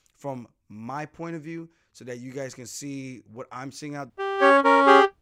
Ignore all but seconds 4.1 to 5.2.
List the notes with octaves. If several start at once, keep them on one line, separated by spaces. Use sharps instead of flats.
G4
C#4 C#5
C#4 A#4
G4 G#4